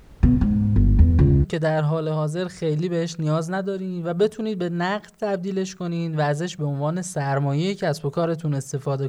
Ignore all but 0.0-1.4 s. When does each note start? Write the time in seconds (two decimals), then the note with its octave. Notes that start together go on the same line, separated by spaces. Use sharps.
0.23 B2
0.41 G#2
0.76 G1
0.99 E2
1.19 C#2